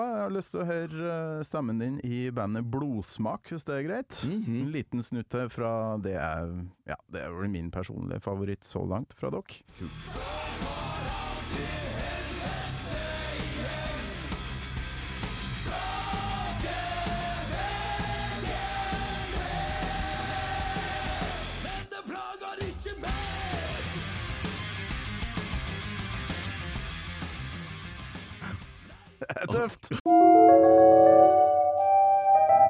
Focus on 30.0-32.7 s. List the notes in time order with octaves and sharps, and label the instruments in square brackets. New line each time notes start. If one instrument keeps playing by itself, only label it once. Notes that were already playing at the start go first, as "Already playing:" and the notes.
[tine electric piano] E4 [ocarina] F5
[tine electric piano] F#4
A4
C#5
[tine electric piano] C#5 [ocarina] F#5
[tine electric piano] C#5
D5
D5
[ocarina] G5
[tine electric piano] D#5
E5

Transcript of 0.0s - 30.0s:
Jeg har lyst til å høre eh, stemmen din i bandet Blodsmak, hvis det er greit. En liten snutt her fra det er Ja, det er vel min personlige favoritt så langt fra dere. Det er tøft!